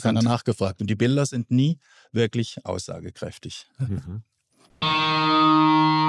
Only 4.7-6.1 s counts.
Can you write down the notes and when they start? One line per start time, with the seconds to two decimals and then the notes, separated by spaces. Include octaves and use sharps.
4.82 D#3